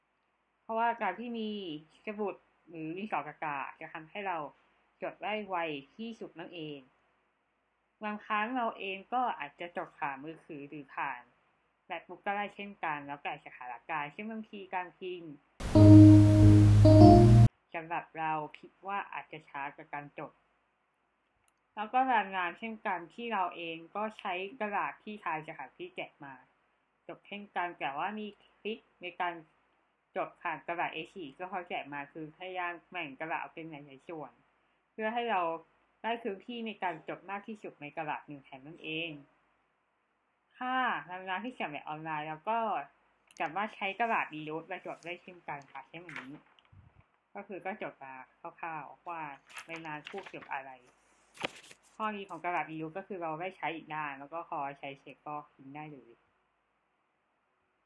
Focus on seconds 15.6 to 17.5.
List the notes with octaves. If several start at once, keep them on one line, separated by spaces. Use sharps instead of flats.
G#2 G#3 D#4
G#1 G#2 G#3
D#4
A#1 A#2 G#3 F4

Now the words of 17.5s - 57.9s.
สำหรับเราคิดว่าอาจจะช้ากับการจดแล้วก็รายงานเช่นกันที่เราเองก็ใช้กระดาษที่ทายสถานที่แจกมาจดเช่นกันแต่ว่ามีคลิกในการ จดผ่านกระดาษ A4 ก็เขาแจกมาคือพยายามแบ่งกระดาษเป็นหลายๆส่วน เพื่อให้เราได้พื้นที่ในการจดมากที่สุดในกระดาษหนึ่งแผ่นนั่นเองถ้ารายงานที่เขียนแบบออนไลน์แล้วก็สามารถใช้กระดาษดีรูทและจดได้เช่นกันค่ะเช่นแบบนี้ก็คือก็จดมาคร่าวๆว่าในนานพูดเกี่ยวกับอะไรข้อดีของกระดาษดีรูทก็คือเราได้ใช้อีกนานแล้วก็พอใช้เสร็จก็ทิ้งได้เลย